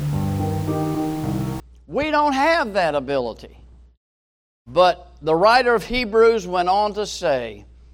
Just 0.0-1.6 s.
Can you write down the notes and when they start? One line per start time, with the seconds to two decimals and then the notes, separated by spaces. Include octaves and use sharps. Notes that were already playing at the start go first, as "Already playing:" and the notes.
Already playing: D2
0.13 G2
0.39 D#3
0.67 D#3 D#4 G4
0.95 D#3
1.23 C2